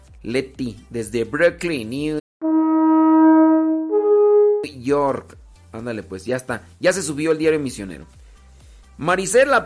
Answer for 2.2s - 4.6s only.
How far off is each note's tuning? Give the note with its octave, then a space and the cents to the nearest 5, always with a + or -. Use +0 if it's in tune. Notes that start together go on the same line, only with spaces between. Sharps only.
D#4 +35
G#4 +0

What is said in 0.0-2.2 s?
Letty desde Brooklyn, New